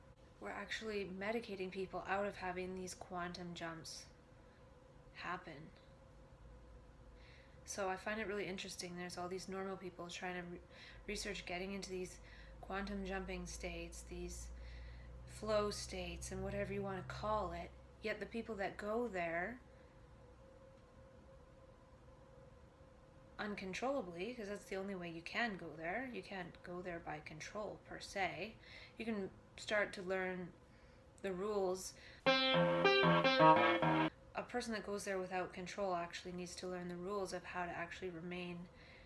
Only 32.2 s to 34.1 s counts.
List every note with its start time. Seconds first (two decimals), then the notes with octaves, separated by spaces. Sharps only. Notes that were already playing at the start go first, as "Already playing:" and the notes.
32.26 C4
32.54 E2
32.84 G4
33.03 E2
33.24 C4
33.39 D#3
33.56 A2
33.82 D#2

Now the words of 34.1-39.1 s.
A person that goes there without control actually needs to learn the rules of how to actually remain